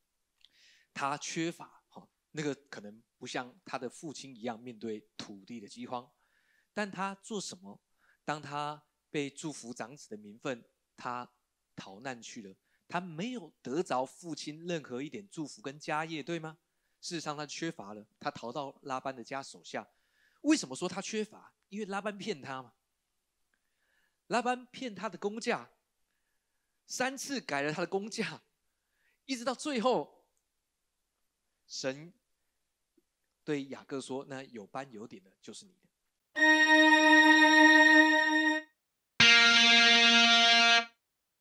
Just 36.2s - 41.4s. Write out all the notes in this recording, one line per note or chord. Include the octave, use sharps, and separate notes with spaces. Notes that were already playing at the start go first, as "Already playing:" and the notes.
D#4 A#6
A#3 A#4